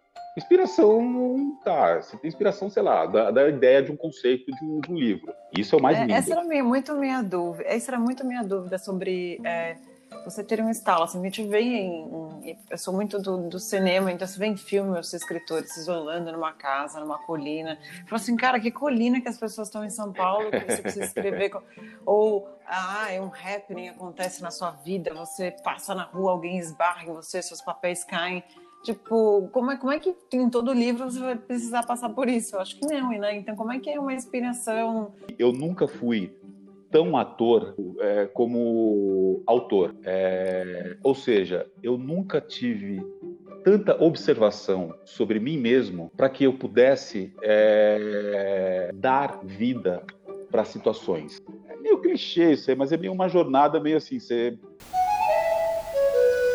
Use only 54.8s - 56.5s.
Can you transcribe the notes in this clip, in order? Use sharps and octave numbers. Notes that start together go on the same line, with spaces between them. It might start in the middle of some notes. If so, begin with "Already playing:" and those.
F#5
G#5
A5
D#5
E5
C#5
B4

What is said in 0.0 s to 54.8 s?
Inspiração, tá, você tem inspiração, sei lá, da, da ideia de um conceito de um, de um, livro. Isso é o mais lindo. Essa era muito minha dúvida. Essa era muito minha dúvida sobre é, você ter um estalo. Assim, a gente vê em, eu sou muito do, do, cinema, então você vê em filme os escritores se isolando numa casa, numa colina. Fala assim, cara, que colina que as pessoas estão em São Paulo que você precisa escrever. Ou, ah, é um happening acontece na sua vida, você passa na rua, alguém esbarra em você, seus papéis caem. Tipo, como é, como é que em todo livro você vai precisar passar por isso? Eu acho que não, né? Então, como é que é uma inspiração? Eu nunca fui tão ator é, como autor. É, ou seja, eu nunca tive tanta observação sobre mim mesmo para que eu pudesse é, dar vida para situações. É meio clichê isso aí, mas é meio uma jornada meio assim, você